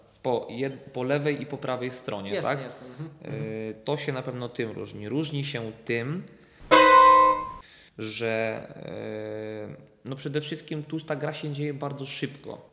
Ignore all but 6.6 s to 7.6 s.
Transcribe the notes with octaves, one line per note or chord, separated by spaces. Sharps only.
D#4 B4 C5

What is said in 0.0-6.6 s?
po, jed, po lewej i po prawej stronie, Jasne, tak? jasne. Mhm. Yy, to się na pewno tym różni. Różni się tym,